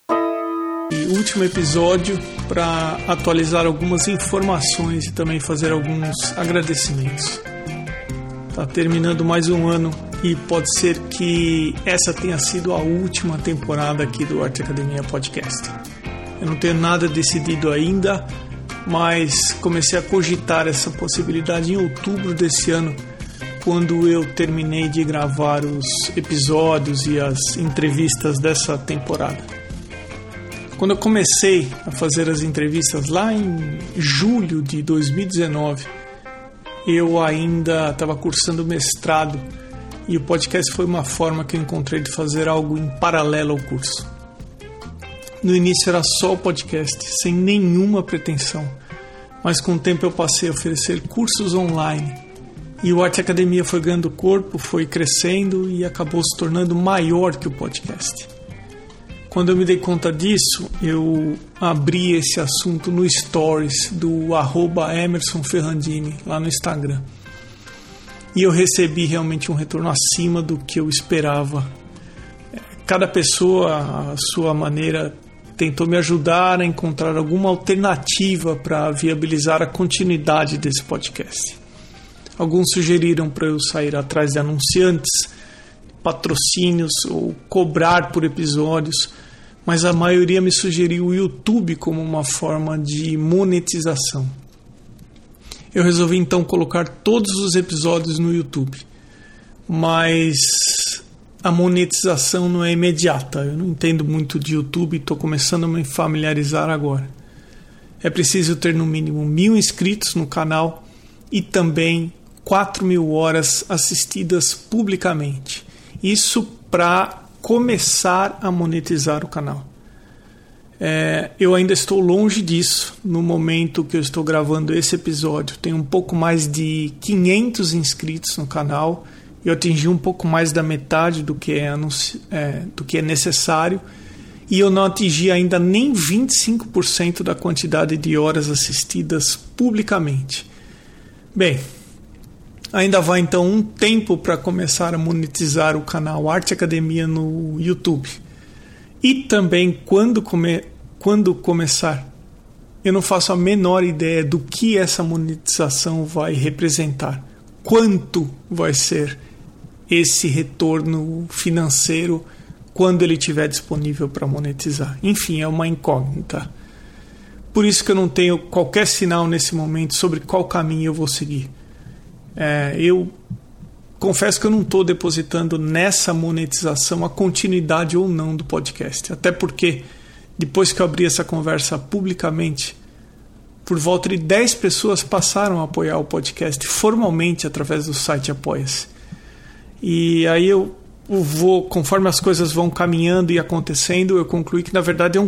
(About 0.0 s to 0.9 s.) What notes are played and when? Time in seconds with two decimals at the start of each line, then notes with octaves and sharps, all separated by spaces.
0.09 E4 A4 D#5 D#6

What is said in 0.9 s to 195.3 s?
último episódio para atualizar algumas informações e também fazer alguns agradecimentos. Tá terminando mais um ano e pode ser que essa tenha sido a última temporada aqui do Arte Academia Podcast. Eu não tenho nada decidido ainda, mas comecei a cogitar essa possibilidade em outubro desse ano, quando eu terminei de gravar os episódios e as entrevistas dessa temporada. Quando eu comecei a fazer as entrevistas lá em julho de 2019, eu ainda estava cursando mestrado e o podcast foi uma forma que eu encontrei de fazer algo em paralelo ao curso. No início era só o podcast, sem nenhuma pretensão, mas com o tempo eu passei a oferecer cursos online e o Arte Academia foi ganhando corpo, foi crescendo e acabou se tornando maior que o podcast. Quando eu me dei conta disso, eu abri esse assunto no Stories do arroba Emerson Ferrandini, lá no Instagram. E eu recebi realmente um retorno acima do que eu esperava. Cada pessoa, a sua maneira, tentou me ajudar a encontrar alguma alternativa para viabilizar a continuidade desse podcast. Alguns sugeriram para eu sair atrás de anunciantes, patrocínios ou cobrar por episódios, mas a maioria me sugeriu o YouTube como uma forma de monetização. Eu resolvi então colocar todos os episódios no YouTube, mas a monetização não é imediata. Eu não entendo muito de YouTube e estou começando a me familiarizar agora. É preciso ter no mínimo mil inscritos no canal e também 4 mil horas assistidas publicamente. Isso para começar a monetizar o canal. É, eu ainda estou longe disso no momento que eu estou gravando esse episódio. Tenho um pouco mais de 500 inscritos no canal. Eu atingi um pouco mais da metade do que é, é, do que é necessário. E eu não atingi ainda nem 25% da quantidade de horas assistidas publicamente. Bem, Ainda vai então um tempo para começar a monetizar o canal Arte Academia no YouTube. E também quando, come, quando começar, eu não faço a menor ideia do que essa monetização vai representar. Quanto vai ser esse retorno financeiro quando ele estiver disponível para monetizar. Enfim, é uma incógnita. Por isso que eu não tenho qualquer sinal nesse momento sobre qual caminho eu vou seguir. É, eu confesso que eu não estou depositando nessa monetização a continuidade ou não do podcast. Até porque, depois que eu abri essa conversa publicamente, por volta de 10 pessoas passaram a apoiar o podcast formalmente através do site Apoia-se. E aí eu vou, conforme as coisas vão caminhando e acontecendo, eu concluí que na verdade é um